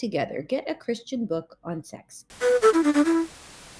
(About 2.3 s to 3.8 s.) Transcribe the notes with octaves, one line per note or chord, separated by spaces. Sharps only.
B4
A4
E4
D4
D4
E4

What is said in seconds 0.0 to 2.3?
together. Get a Christian book on sex